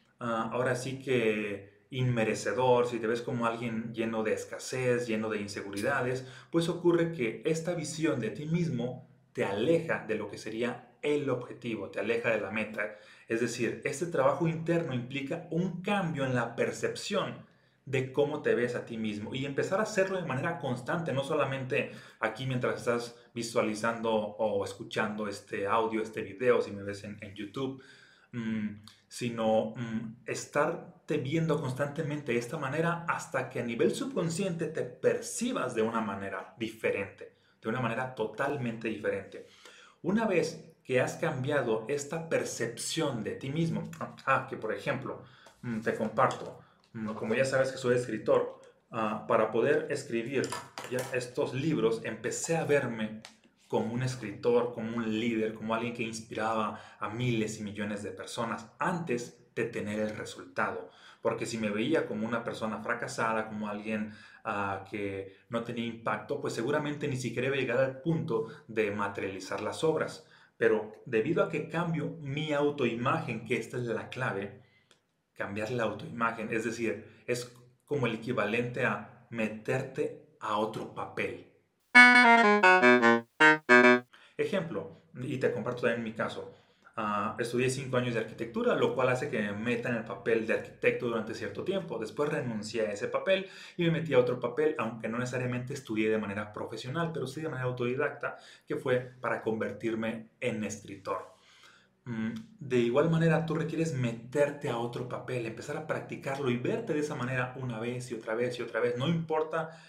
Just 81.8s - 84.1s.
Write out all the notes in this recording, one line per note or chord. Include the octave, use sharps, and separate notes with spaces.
B3
B3
A#3
A#3
G#3
F#3
B2
A#2
D#3
B2
B2